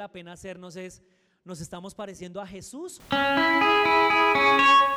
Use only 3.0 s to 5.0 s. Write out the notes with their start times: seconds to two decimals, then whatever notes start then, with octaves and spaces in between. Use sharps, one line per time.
3.12 C#4
3.37 E4
3.61 G#4
3.85 E4
4.10 G#4
4.35 C#4
4.59 C#5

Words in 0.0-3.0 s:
la pena hacernos es, ¿nos estamos pareciendo a Jesús